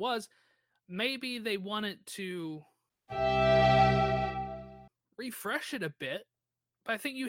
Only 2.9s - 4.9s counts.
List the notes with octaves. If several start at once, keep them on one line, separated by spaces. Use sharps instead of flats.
C2 G4 E5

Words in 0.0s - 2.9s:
was. Maybe they wanted to